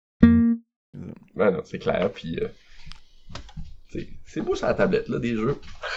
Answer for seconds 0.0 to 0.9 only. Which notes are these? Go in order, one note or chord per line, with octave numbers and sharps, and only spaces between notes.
F2 A#3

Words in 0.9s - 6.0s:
Ben non, c'est clair. Puis euh, c'est- beau sur la tablette là, des jeux.